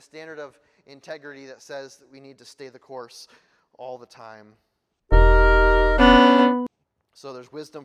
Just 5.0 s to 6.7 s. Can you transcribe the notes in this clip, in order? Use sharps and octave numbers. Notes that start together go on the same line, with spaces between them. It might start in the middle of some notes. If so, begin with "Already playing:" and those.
E1 D#4 G4 A#4
B3 C#4 D4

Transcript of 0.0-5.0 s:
standard of integrity that says that we need to stay the course all the time.